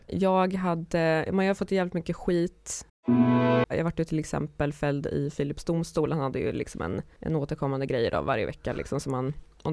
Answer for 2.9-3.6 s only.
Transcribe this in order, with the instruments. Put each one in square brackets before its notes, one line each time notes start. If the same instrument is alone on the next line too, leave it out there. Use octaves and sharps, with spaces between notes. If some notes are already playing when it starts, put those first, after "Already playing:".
[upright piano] B2 [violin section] A3 E4 G#4 B4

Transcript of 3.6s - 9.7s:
Jag vart ju till exempel fälld i Philips domstol. Han hade ju liksom en, en återkommande grej då varje vecka liksom som han, och